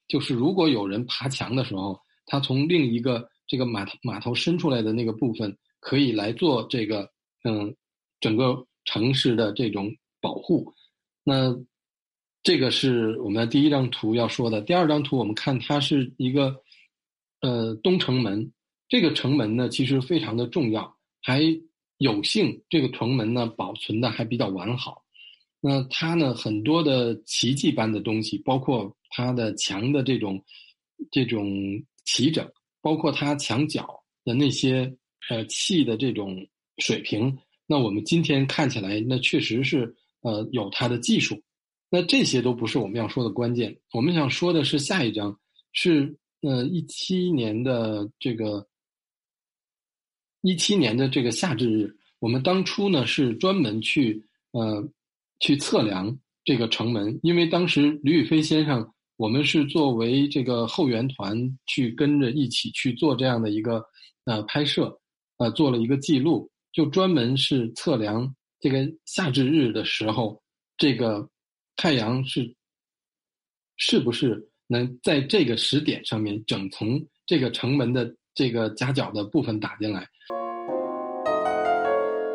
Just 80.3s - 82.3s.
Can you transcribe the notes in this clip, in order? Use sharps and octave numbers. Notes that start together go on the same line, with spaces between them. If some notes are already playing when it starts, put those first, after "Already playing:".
Already playing: A#3 F4 A#4 C#5
C4 D#4 F#4 C5
F3 A3 D#4 A4 D#5
F#5
F5
D#4 A4 C#5 D#5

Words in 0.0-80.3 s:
就是如果有人爬墙的时候，他从另一个这个马头马头伸出来的那个部分，可以来做这个嗯整个城市的这种保护。那。这个是我们的第一张图要说的。第二张图，我们看它是一个，呃，东城门。这个城门呢，其实非常的重要，还有幸这个城门呢保存的还比较完好。那它呢，很多的奇迹般的东西，包括它的墙的这种这种齐整，包括它墙角的那些呃砌的这种水平。那我们今天看起来，那确实是呃有它的技术。那这些都不是我们要说的关键，我们想说的是下一章，是呃一七年的这个一七年的这个夏至日，我们当初呢是专门去呃去测量这个城门，因为当时吕宇飞先生，我们是作为这个后援团去跟着一起去做这样的一个呃拍摄，呃做了一个记录，就专门是测量这个夏至日的时候这个。太阳是是不是能在这个时点上面整从这个城门的这个夹角的部分打进来？